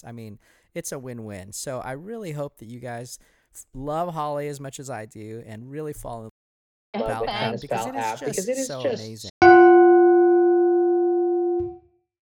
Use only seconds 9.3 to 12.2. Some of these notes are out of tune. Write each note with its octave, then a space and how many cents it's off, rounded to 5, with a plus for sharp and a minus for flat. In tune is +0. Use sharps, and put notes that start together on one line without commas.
F4 +0 F#5 +0